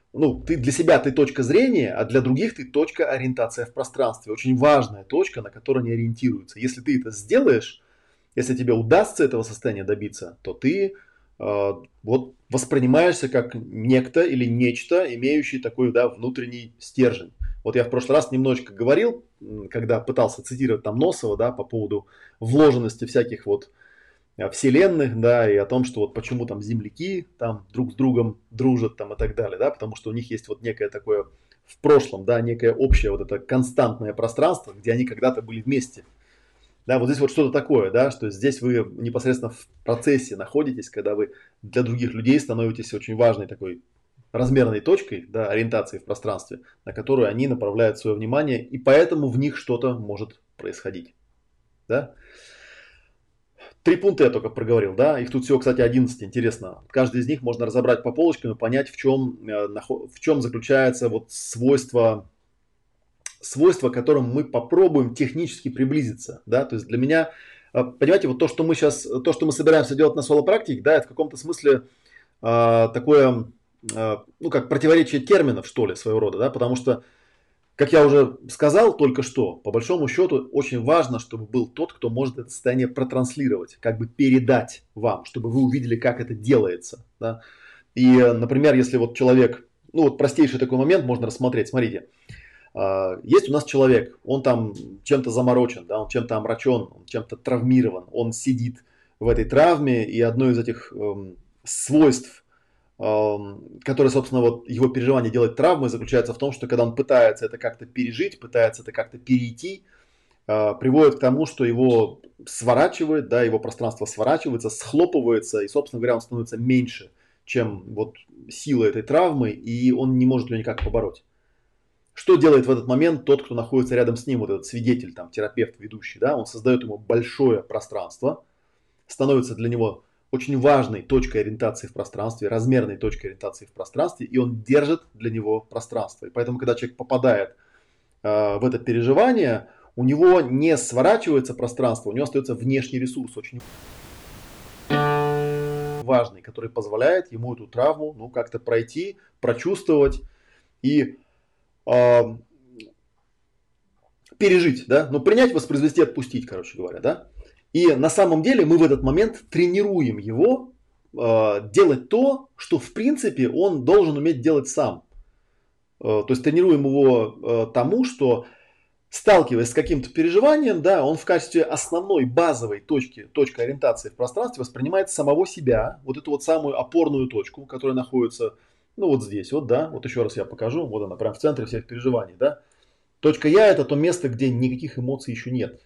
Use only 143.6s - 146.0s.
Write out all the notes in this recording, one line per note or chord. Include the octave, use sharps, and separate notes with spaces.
D3 D4